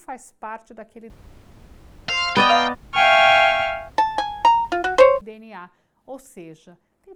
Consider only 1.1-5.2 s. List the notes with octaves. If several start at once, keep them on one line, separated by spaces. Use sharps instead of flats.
C5 F5 E6
B3 D5 D#5 G5
F5 A#5 F6
E5 F5 G5 G#5 C#6 F6
A5
G#5
A#5
F4
F#4
C5 C#5